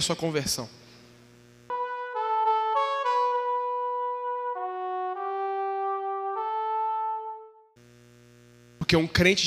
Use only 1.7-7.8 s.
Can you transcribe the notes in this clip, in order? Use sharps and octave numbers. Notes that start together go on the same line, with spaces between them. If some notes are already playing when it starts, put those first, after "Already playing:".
Already playing: B4
A4
A4
C#5
B4
B4
F#4
G4
A4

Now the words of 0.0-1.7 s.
sua conversão.